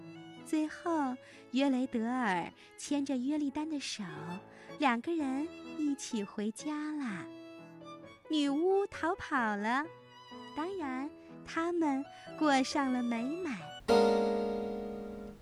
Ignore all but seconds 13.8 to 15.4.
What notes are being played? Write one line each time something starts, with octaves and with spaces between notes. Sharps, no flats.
G#3 A#3 B3 C#4 D4 A#4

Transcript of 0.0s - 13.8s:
最后，约雷德尔牵着约丽丹的手，两个人一起回家了。女巫逃跑了，当然，他们过上了美满